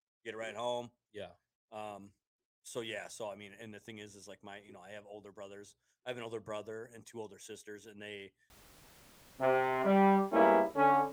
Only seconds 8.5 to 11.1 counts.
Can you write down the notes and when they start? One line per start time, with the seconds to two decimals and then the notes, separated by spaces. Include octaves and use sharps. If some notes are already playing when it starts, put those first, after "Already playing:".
9.40 C3
9.84 G3
10.32 G#2 G3 A#3 B3 C#4 E4
10.76 D3 C#4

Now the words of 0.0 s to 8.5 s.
get right home. yeah, Um, so yeah, so I mean, and the thing is, is like my, you know, I have older brothers. I have an older brother and two older sisters, and they